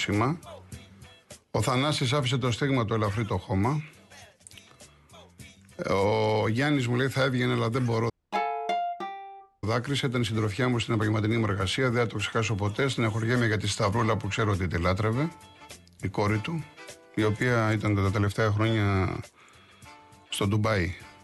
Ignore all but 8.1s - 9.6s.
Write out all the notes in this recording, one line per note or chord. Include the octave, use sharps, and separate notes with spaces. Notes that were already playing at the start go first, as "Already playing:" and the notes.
A4 F5 G#5 B5
F5
G4